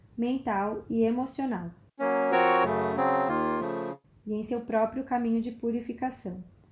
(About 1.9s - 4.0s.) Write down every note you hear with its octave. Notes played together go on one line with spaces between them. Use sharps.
F#3 A#3 C#4
F3 C4 F#4 A#4 C#5
F#2 C#3 A3
C#3 F#3 C4
D#2 D#3 A#3 F4
C#3 F3 A3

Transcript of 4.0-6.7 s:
e em seu próprio caminho de purificação.